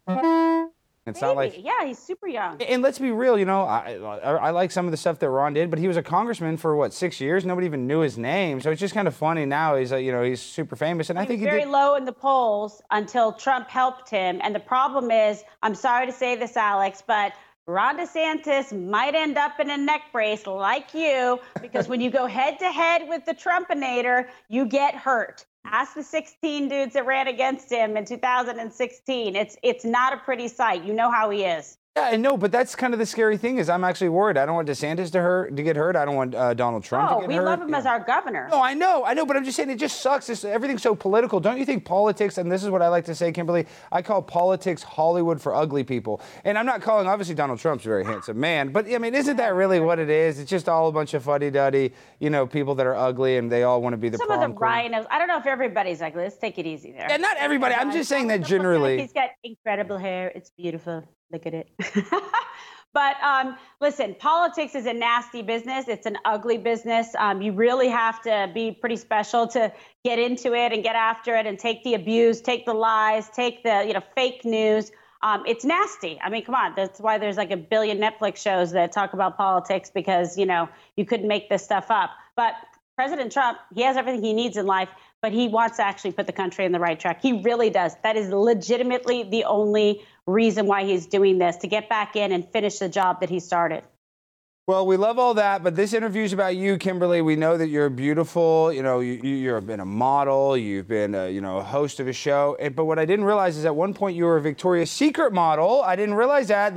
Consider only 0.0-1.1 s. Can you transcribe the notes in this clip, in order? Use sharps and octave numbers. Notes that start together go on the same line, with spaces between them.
F#3
C4
E4